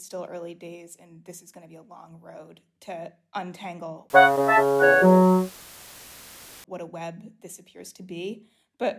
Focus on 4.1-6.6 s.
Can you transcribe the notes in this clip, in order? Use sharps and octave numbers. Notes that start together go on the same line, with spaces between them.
C#3 C#5 F#5
C#3
E5 A5
C#3
E2 C#5 F#5
F#3